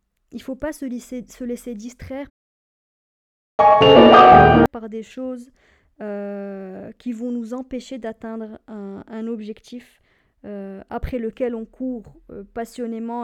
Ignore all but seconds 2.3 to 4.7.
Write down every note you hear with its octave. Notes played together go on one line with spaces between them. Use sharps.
D#5 G#5 C#6
C#3 A4 C5 F7
A#3 B3 E4 F#4 D5 D#5
E5 F#5 D6 D#6 G6
D#1 G#3 G5
A#3 D#4 E4 A#4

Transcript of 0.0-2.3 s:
il faut pas se laisser, se laisser distraire